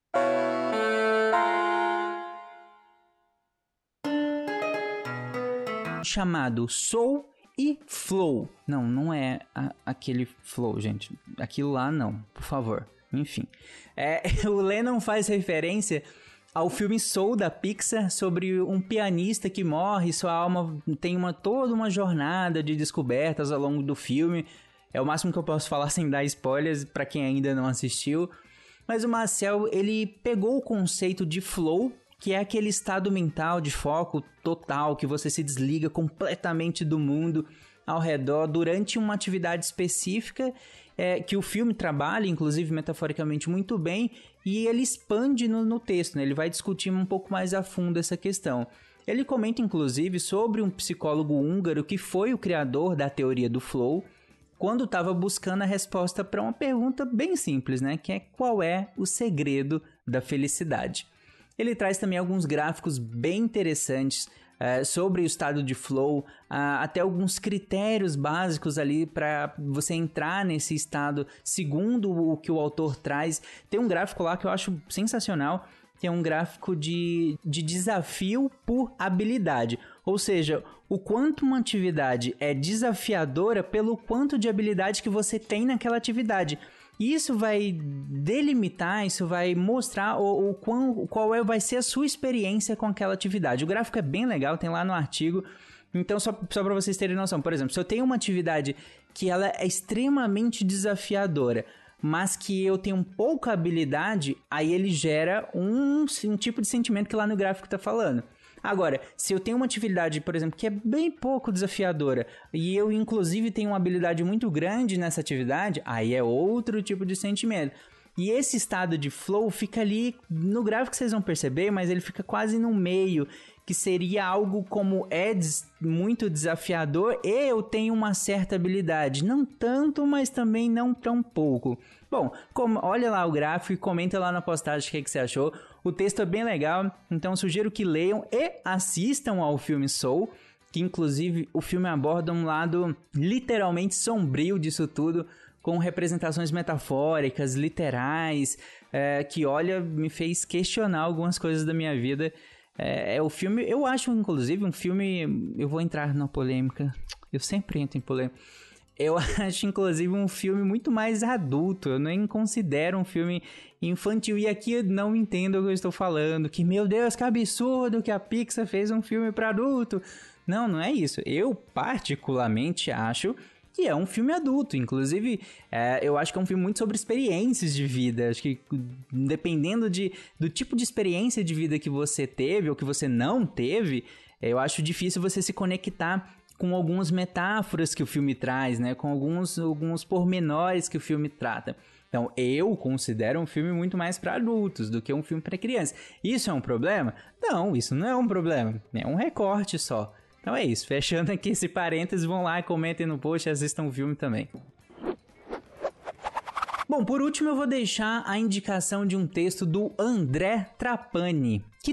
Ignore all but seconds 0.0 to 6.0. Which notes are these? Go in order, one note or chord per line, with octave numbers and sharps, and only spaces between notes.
B2 E4 C#5 F5
A3
G#3 F4 F5 A#5 C6
D4
G#4
D#5
G#4
B2
B3
A3
E2